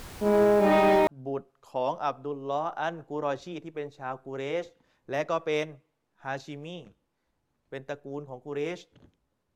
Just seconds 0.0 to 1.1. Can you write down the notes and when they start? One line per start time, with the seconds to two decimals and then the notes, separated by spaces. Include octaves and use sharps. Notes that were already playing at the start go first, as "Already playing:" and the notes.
0.21 G#3 E4
0.60 G3 D#4